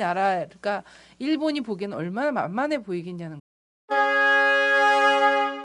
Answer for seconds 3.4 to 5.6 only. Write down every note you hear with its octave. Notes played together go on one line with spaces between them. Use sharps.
C#4 G#4